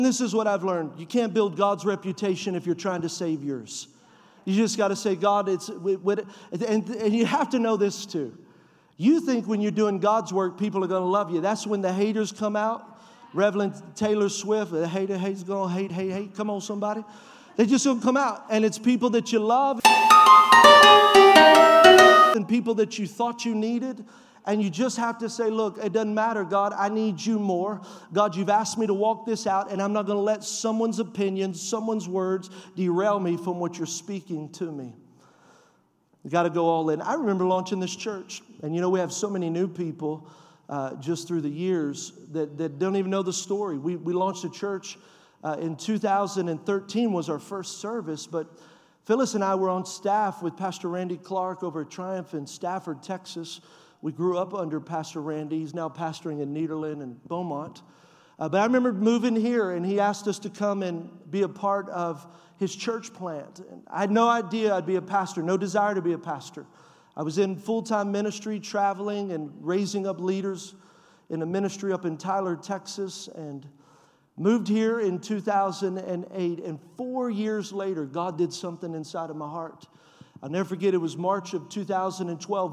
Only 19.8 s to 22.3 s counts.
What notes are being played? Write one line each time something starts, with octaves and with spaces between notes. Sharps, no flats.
A5
D#6
C6
A#5
D5
G#4
G4
D#4
E5
F#4
D#5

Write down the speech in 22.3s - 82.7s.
and people that you thought you needed and you just have to say, Look, it doesn't matter, God, I need you more. God, you've asked me to walk this out, and I'm not going to let someone's opinions, someone's words derail me from what you're speaking to me. You got to go all in. I remember launching this church, and you know, we have so many new people uh, just through the years that, that don't even know the story. We, we launched a church uh, in 2013, was our first service, but Phyllis and I were on staff with Pastor Randy Clark over at Triumph in Stafford, Texas. We grew up under Pastor Randy. He's now pastoring in Nederland and Beaumont. Uh, but I remember moving here, and he asked us to come and be a part of his church plant. And I had no idea I'd be a pastor, no desire to be a pastor. I was in full time ministry, traveling and raising up leaders in a ministry up in Tyler, Texas, and moved here in 2008. And four years later, God did something inside of my heart. I'll never forget, it was March of 2012,